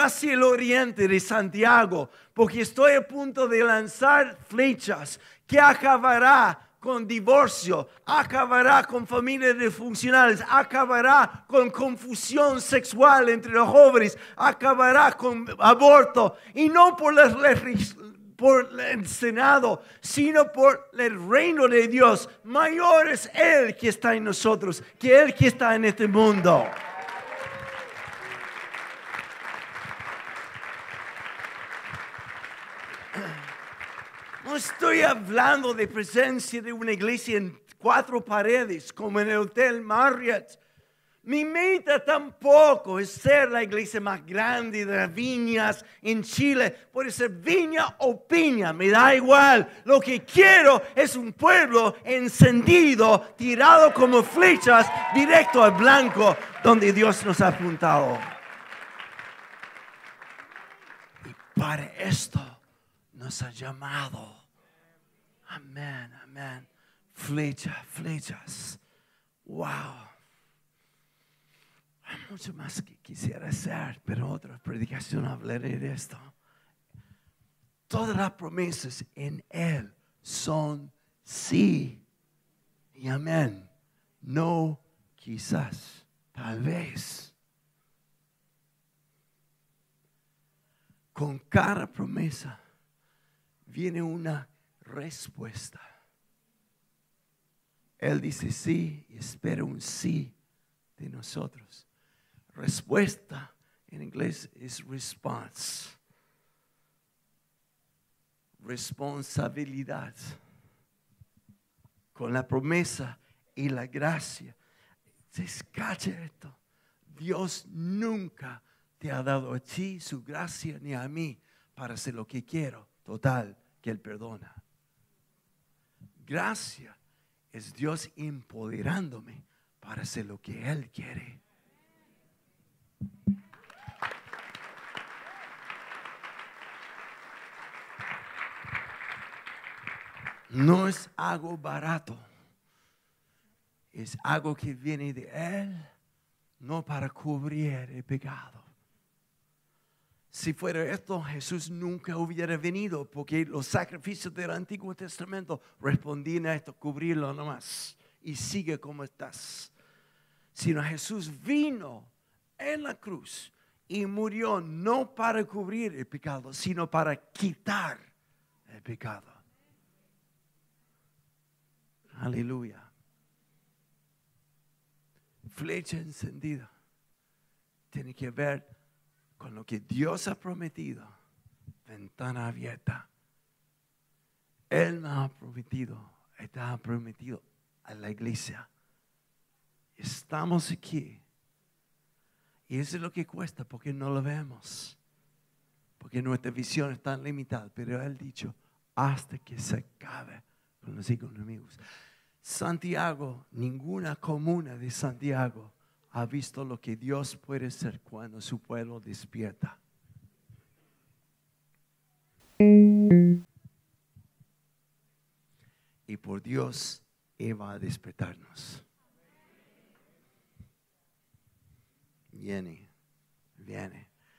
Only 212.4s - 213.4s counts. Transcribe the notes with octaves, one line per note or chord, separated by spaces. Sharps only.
G#3
F3